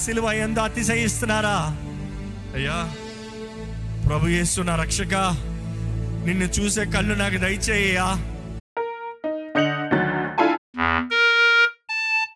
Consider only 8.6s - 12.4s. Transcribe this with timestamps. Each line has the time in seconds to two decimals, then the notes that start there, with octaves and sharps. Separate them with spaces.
8.77 A#4
9.24 D#4
9.55 D3 D#5 G6 C#7 F7 F#7
9.91 D2 D#3 F#3 F#6 A6
10.38 D4 E4 F4 A4 G#5 A5
10.76 E2
11.10 A#4
11.89 A5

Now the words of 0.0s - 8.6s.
సిలువ ఎంత అతిశయిస్తున్నారా? అయ్యా ప్రభు యేసు నా రక్షక నిన్ను చూసే కళ్ళు నాకు దయచేయ్యా.